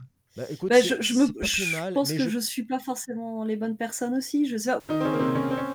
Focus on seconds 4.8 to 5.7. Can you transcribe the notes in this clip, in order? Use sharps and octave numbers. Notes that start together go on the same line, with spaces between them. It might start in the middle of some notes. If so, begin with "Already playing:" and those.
D#3 D#4
C4
C#3 C#4
A#3
C3 C4
C#3 C#4
C4
C#4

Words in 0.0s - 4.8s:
Bah, écoute, bah, je, me, pense que je... ne suis pas forcément les bonnes personnes aussi, je sais pas,